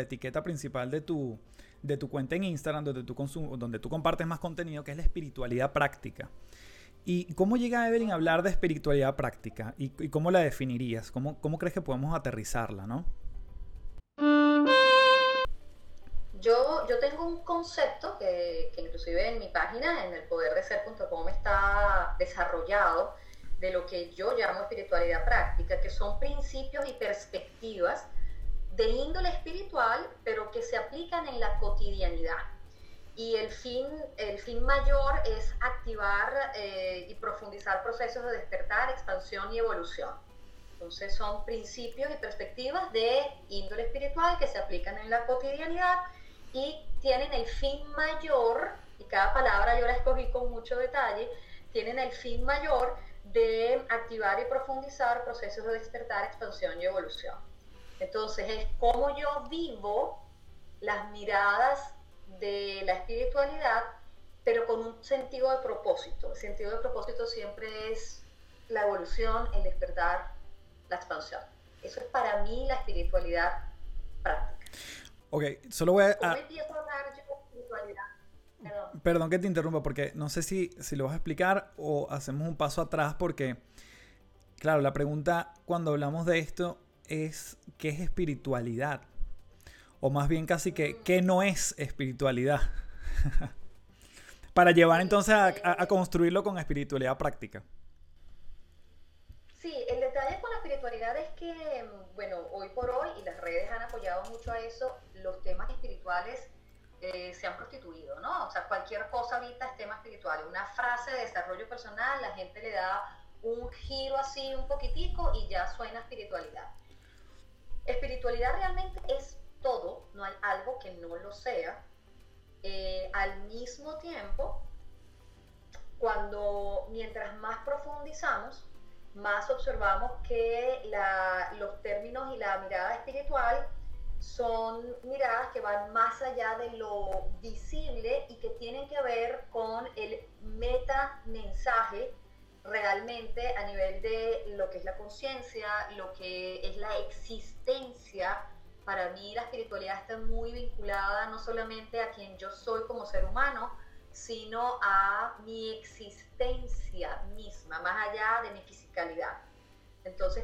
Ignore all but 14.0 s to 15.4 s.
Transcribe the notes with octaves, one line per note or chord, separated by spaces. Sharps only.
D4
C5